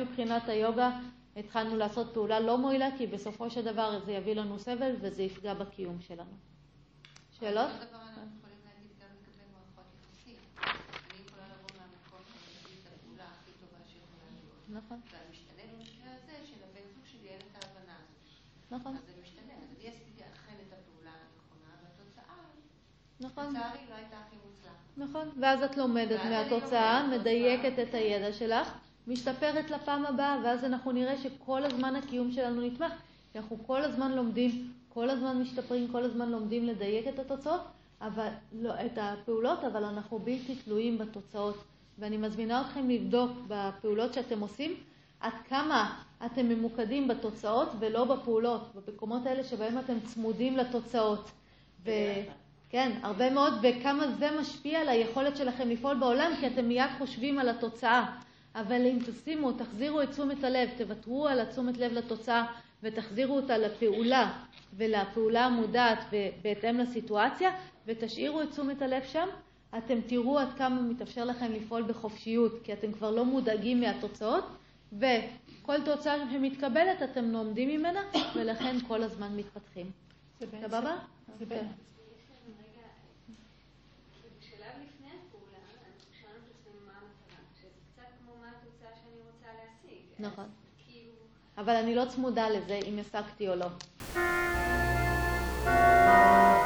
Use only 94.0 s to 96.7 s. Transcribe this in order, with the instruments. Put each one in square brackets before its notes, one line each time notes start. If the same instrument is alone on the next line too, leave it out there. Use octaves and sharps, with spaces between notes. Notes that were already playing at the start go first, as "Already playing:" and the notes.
[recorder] F4 [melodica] D#5 F#5
[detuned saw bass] B1 [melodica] A5
[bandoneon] F2 F5 [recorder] F#4
[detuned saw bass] G3 [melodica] D#4 B4 D#5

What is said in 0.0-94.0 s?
מבחינת היוגה התחלנו לעשות פעולה לא מועילה, כי בסופו של דבר זה יביא לנו סבל וזה יפגע בקיום שלנו. שאלות? נכון. זה משתנה במקרה הזה שלבן זוג שלי אין את ההבנה הזאת. נכון. אז זה משתנה. אז אני עשיתי אכן את הפעולה הנכונה, והתוצאה, נכון. לצערי, לא הייתה הכי מוצלחת. נכון. ואז את לומדת מהתוצאה, מדייקת את הידע שלך, משתפרת לפעם הבאה, ואז אנחנו נראה שכל הזמן הקיום שלנו נתמך, כי אנחנו כל הזמן לומדים, כל הזמן משתפרים, כל הזמן לומדים לדייק את התוצאות, אבל, לא, את הפעולות, אבל אנחנו בלתי תלויים בתוצאות. ואני מזמינה אתכם לבדוק בפעולות שאתם עושים, עד כמה אתם ממוקדים בתוצאות ולא בפעולות, במקומות האלה שבהם אתם צמודים לתוצאות. ו... כן, הרבה מאוד, וכמה זה משפיע על היכולת שלכם לפעול בעולם, כי אתם מיד חושבים על התוצאה. אבל אם תשימו, תחזירו את תשומת הלב, תוותרו על התשומת לב לתוצאה ותחזירו אותה לפעולה ולפעולה המודעת בהתאם לסיטואציה, ותשאירו את תשומת הלב שם, אתם תראו עד כמה מתאפשר לכם לפעול בחופשיות, כי אתם כבר לא מודאגים מהתוצאות, וכל תוצאה שמתקבלת אתם לומדים ממנה, ולכן כל הזמן מתפתחים. סבבה? זה בעצם. להשיג. נכון. אבל אני לא צמודה לזה אם השגתי או לא.